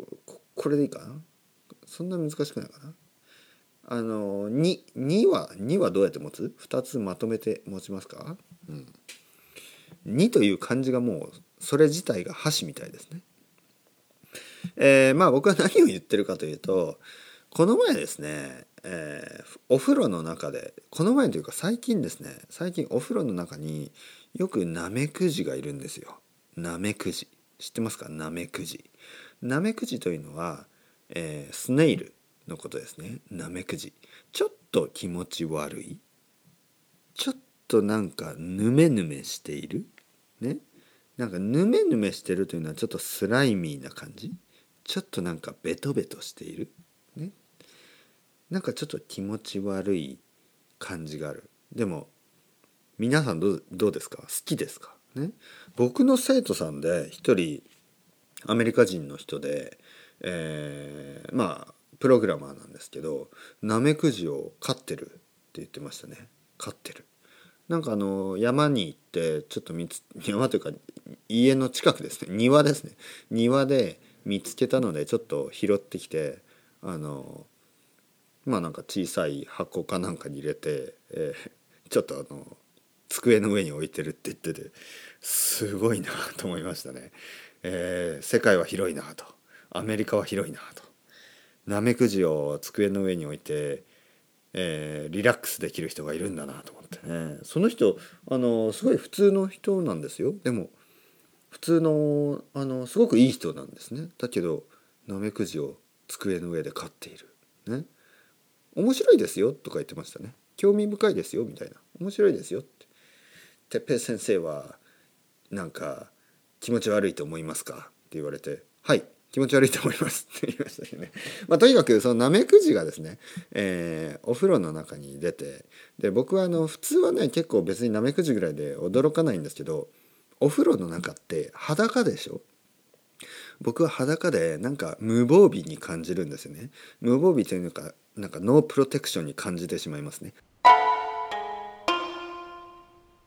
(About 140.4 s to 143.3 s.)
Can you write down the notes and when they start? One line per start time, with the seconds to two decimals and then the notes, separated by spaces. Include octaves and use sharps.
140.65 A4 F5 F#5 B5
141.31 G#3
141.88 F4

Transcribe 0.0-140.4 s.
ここれでいいかな？そんな難しくないかな あの 2, 2は2はどうやって持つ ?2 つまとめて持ちますか、うん、2という漢字がもうそれ自体が箸みたいですね。えー、まあ僕は何を言ってるかというとこの前ですね、えー、お風呂の中でこの前というか最近ですね最近お風呂の中によくナメクジがいるんですよ。ナメクジ知ってますか？ナメクジ。ナメクジというのは、えー、スネイルのことですね。ナメクジ。ちょっと気持ち悪い。ちょっとなんかヌメヌメしている。ねなんかヌメヌメしてるというのはちょっとスライミーな感じちょっとなんかベトベトしているねなんかちょっと気持ち悪い感じがあるでも皆さんどうですか？好きですか？ね僕の生徒さんで一人アメリカ人の人で、えー、まあプログラマーなんですけどナメクジを飼ってるって言ってましたね。飼ってる。なんかあの山に行ってちょっと見つ 山というか家の近くですね。庭ですね。庭で見つけたのでちょっと拾ってきてあのまあなんか小さい箱かなんかに入れて、えー、ちょっとあの机の上に置いてるって言っててすごいなと思いましたね。えー、世界は広いなと。アメリカは広いなと。ナメクジを机の上に置いて、えー、リラックスできる人がいるんだなと思ってね。その人あのすごい普通の人なんですよ。でも普通のあのすごくいい人なんですね。だけどナメクジを机の上で飼っている。ね。面白いですよとか言ってましたね。興味深いですよみたいな。面白いですよって。哲平先生はなんか気持ち悪いと思いますか?」って言われて「はい。気持ち悪いと思います」って言いましたけどね、まあ、とにかくそのナメクジがですね、えー、お風呂の中に出てで僕はあの普通はね結構別にナメクジぐらいで驚かないんですけどお風呂の中って裸でしょ？僕は裸でなんか無防備に感じるんですよね。無防備というかなんかノープロテクションに感じてしまいますね。